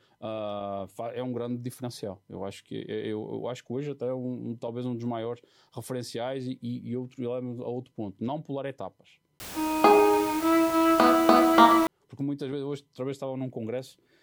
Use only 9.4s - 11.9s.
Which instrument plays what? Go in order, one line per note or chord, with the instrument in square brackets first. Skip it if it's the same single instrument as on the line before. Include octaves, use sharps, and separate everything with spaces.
[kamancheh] D#4
[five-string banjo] G#4
[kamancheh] E4
E4
[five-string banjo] B3 [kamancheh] E4
[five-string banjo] B3
A#3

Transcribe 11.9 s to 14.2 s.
Porque muitas vezes, hoje, outra vez estava num congresso